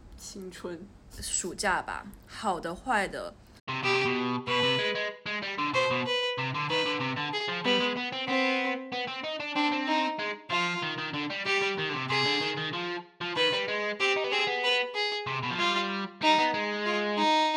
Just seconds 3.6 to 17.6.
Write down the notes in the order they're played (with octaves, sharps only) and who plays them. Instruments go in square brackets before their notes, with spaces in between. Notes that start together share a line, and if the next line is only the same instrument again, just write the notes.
[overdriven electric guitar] C3
[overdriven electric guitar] B2 [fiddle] G4
[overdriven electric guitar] C3
B2
[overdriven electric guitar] B2 [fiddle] B4
[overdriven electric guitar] C3
G#3
G#3
G#3
G3
D3
[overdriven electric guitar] B2 [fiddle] C5
[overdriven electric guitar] B2
[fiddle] B4
[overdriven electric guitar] C3
D3
[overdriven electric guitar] D#3 [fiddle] B4
[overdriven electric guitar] D3
C3
D3
[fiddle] G#4
[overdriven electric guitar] F3
[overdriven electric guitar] G3 [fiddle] B3
[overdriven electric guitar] G#3
B3
C4
[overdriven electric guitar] B3 [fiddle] C4
[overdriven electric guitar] B3
C4
D#4
D4
[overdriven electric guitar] C4 [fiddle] D4
[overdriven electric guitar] C4
[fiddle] D#4
[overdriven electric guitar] G#3
[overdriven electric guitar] F3 [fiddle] F4
[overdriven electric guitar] D#3
D#3
D3
G3
[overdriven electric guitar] G3 [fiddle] G4
[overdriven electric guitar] G3
D#3
D3
C3
[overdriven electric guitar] C3 [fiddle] G#4
[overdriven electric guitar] D3
D#3
D#3
F3
F3
[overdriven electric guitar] D#3 [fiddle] B4
[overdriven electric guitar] G3
G#3
[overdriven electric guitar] C4 [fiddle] G4
[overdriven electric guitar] D#4
B3
[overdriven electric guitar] C4 [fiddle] G#4
[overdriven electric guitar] B3
[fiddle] B4
G#4
[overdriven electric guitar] C3
B2
F3
[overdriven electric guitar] G3 [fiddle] F4
[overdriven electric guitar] G3 [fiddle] D#4
[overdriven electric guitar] B3
G#3
[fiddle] F4
D#4